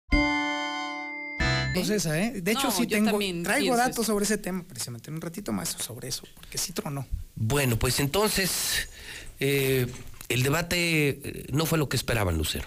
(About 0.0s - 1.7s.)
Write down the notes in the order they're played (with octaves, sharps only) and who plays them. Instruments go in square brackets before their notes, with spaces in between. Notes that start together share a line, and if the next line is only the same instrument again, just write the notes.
[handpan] D4 [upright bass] E4 [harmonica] F#5 C6 [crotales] C7
[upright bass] C2 [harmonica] F3 B3 E4 [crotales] A6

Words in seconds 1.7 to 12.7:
procesa, ¿eh? De hecho, No, sí yo tengo, traigo datos sobre ese tema, precisamente, en un ratito más sobre eso, porque sí tronó. Bueno, pues entonces, eh, el debate eh, no fue lo que esperaban, Lucero.